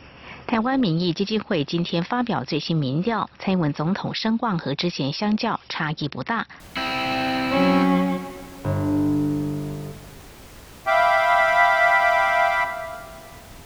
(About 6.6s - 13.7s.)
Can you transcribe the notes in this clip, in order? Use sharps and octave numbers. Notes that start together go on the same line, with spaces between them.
C4 E4
F#3 C#4
G1
E5 F5 G5 B5 D6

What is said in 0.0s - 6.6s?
台湾民意基金会今天发表最新民调，蔡英文总统声望和之前相较差异不大，